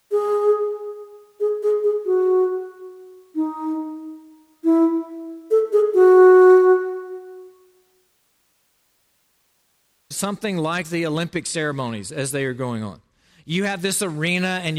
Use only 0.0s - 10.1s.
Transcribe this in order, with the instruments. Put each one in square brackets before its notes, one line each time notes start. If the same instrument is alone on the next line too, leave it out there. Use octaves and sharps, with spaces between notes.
[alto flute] G#4
G#4
G#4
G#4
F#4
D#4
E4
A4
G#4
F#4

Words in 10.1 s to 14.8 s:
something like the Olympic ceremonies as they are going on. You have this arena and